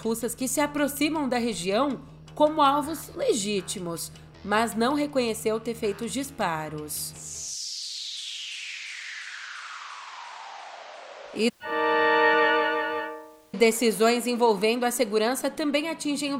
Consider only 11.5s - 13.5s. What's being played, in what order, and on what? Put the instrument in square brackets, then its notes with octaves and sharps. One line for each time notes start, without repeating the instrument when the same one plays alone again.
[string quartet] D#4 A#4 D5 A5 F#6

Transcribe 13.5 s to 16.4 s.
decisões envolvendo a segurança também atingem o